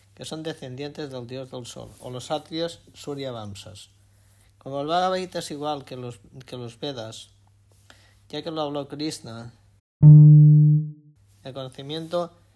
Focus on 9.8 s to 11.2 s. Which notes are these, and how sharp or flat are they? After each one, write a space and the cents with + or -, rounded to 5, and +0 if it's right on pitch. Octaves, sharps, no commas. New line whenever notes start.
D3 +40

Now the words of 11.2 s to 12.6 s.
el conocimiento